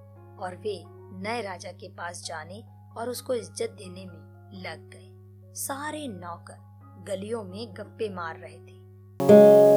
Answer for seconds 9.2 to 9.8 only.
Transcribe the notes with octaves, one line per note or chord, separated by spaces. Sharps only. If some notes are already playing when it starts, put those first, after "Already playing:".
Already playing: C#3 F#3
G#3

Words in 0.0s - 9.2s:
और वे नए राजा के पास जाने और उसको इज़्ज़त देने में लग गए। सारे नौकर गलियों में गप्पे मार रहे थे।